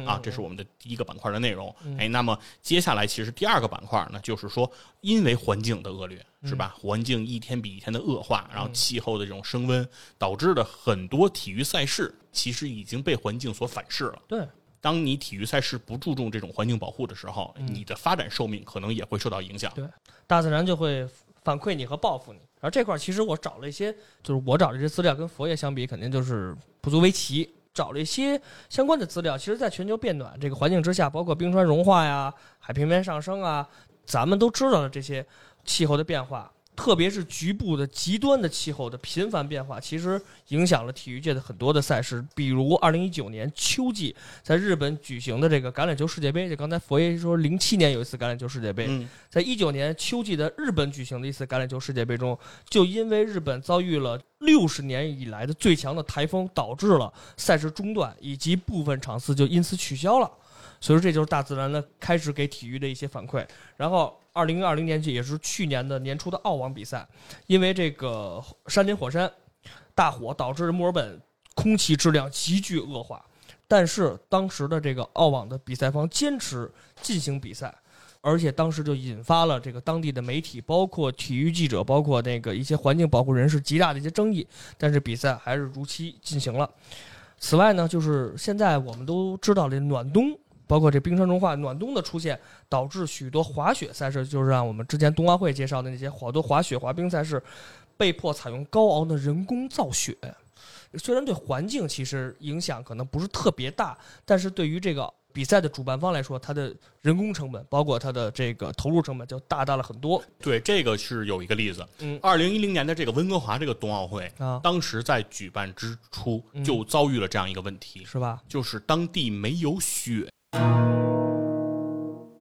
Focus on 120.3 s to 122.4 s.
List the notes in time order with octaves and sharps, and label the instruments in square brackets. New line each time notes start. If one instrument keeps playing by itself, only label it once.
[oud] A#2 D#3 E3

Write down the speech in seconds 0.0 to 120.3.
啊，这是我们的。第一个板块的内容，哎，那么接下来其实第二个板块呢，就是说，因为环境的恶劣，是吧？环境一天比一天的恶化，然后气候的这种升温，导致的很多体育赛事其实已经被环境所反噬了。对，当你体育赛事不注重这种环境保护的时候，你的发展寿命可能也会受到影响。对，大自然就会反馈你和报复你。然后这块其实我找了一些，就是我找的这些资料跟佛爷相比，肯定就是不足为奇。找了一些相关的资料，其实，在全球变暖这个环境之下，包括冰川融化呀、海平面上升啊，咱们都知道的这些气候的变化。特别是局部的极端的气候的频繁变化，其实影响了体育界的很多的赛事。比如二零一九年秋季在日本举行的这个橄榄球世界杯，就刚才佛爷说零七年有一次橄榄球世界杯，在一九年秋季的日本举行的一次橄榄球世界杯中，就因为日本遭遇了六十年以来的最强的台风，导致了赛事中断，以及部分场次就因此取消了。所以说，这就是大自然的开始给体育的一些反馈。然后，二零二零年也是去年的年初的澳网比赛，因为这个山林火山大火导致墨尔本空气质量急剧恶化，但是当时的这个澳网的比赛方坚持进行比赛，而且当时就引发了这个当地的媒体、包括体育记者、包括那个一些环境保护人士极大的一些争议。但是比赛还是如期进行了。此外呢，就是现在我们都知道的暖冬。包括这冰川融化、暖冬的出现，导致许多滑雪赛事，就是让我们之前冬奥会介绍的那些好多滑雪、滑冰赛事，被迫采用高昂的人工造雪。虽然对环境其实影响可能不是特别大，但是对于这个。比赛的主办方来说，它的人工成本，包括它的这个投入成本，就大大了很多。对，这个是有一个例子。嗯，二零一零年的这个温哥华这个冬奥会啊，当时在举办之初就遭遇了这样一个问题，是吧？就是当地没有雪。